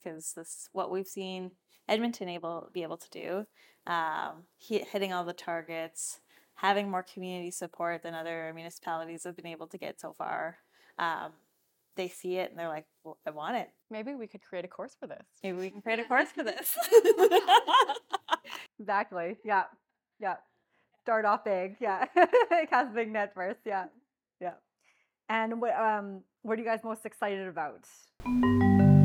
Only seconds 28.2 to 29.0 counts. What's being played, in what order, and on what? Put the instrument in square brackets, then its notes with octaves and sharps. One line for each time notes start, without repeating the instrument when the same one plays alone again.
[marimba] B3
G2
G3
D3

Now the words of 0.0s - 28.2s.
Because this what we've seen Edmonton able be able to do, um, hit, hitting all the targets, having more community support than other municipalities have been able to get so far. Um, they see it and they're like, well, I want it. Maybe we could create a course for this. Maybe we can create a course for this. Exactly. Yeah. Yeah. Start off big. Yeah. Cast a big net first. Yeah. Yeah. And what um what are you guys most excited about?